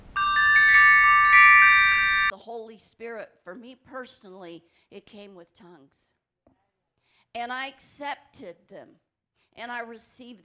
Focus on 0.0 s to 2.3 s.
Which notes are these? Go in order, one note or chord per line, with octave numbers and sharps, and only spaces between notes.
D6 G6
A6
G6
A6 C#7
B6
D6 A6 C#7
D6
C#7
D6 B6 D7
G6
G6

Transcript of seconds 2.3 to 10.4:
the Holy Spirit, for me personally, it came with tongues. And I accepted them and I received